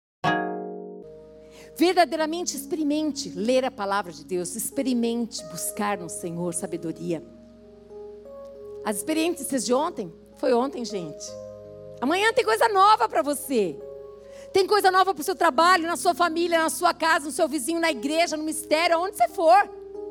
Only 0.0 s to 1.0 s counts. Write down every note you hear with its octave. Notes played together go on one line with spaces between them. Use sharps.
F#3 A#3 D#4 G#4